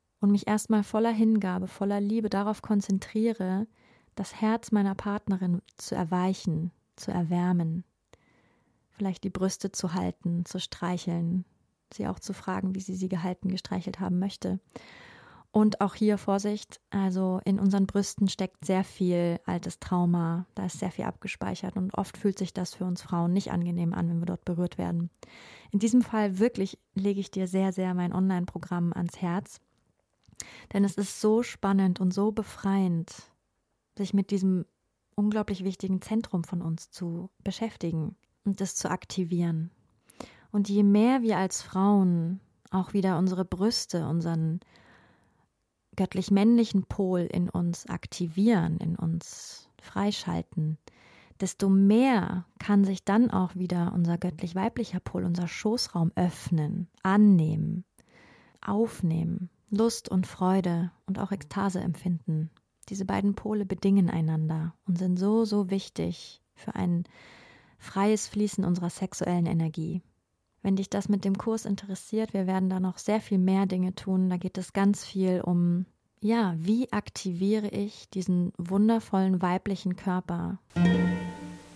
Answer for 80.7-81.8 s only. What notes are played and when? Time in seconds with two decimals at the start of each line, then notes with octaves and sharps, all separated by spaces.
80.76 F3
80.85 A#4
80.94 D4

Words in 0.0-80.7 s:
und mich erstmal voller Hingabe, voller Liebe darauf konzentriere, das Herz meiner Partnerin zu erweichen, zu erwärmen. vielleicht die Brüste zu halten, zu streicheln, sie auch zu fragen, wie sie sie gehalten, gestreichelt haben möchte. Und auch hier Vorsicht, also in unseren Brüsten steckt sehr viel altes Trauma, da ist sehr viel abgespeichert und oft fühlt sich das für uns Frauen nicht angenehm an, wenn wir dort berührt werden. In diesem Fall wirklich lege ich dir sehr, sehr mein Online-Programm ans Herz, denn es ist so spannend und so befreiend, sich mit diesem unglaublich wichtigen Zentrum von uns zu beschäftigen und das zu aktivieren. Und je mehr wir als Frauen auch wieder unsere Brüste, unseren göttlich-männlichen Pol in uns aktivieren, in uns freischalten, desto mehr kann sich dann auch wieder unser göttlich-weiblicher Pol, unser Schoßraum öffnen, annehmen, aufnehmen, Lust und Freude und auch Ekstase empfinden. Diese beiden Pole bedingen einander und sind so, so wichtig für ein freies Fließen unserer sexuellen Energie. Wenn dich das mit dem Kurs interessiert, wir werden da noch sehr viel mehr Dinge tun. Da geht es ganz viel um, ja, wie aktiviere ich diesen wundervollen weiblichen Körper?